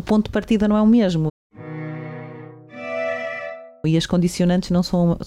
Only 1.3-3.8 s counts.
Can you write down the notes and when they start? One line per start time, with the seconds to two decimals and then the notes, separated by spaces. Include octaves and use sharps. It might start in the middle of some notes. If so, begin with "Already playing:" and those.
1.55 B2 D#3
2.71 B3 D5 E5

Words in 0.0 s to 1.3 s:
ponto de partida não é o mesmo